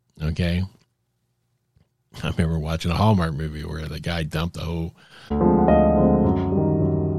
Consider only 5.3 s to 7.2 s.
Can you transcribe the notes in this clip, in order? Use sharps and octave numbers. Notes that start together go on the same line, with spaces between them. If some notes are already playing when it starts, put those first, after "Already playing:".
Already playing: D2
D3 F3 G#3 C4
F#5
D2 D#5 F5
D3 F3 G#3 C4
F#2
G3
D#3
F#2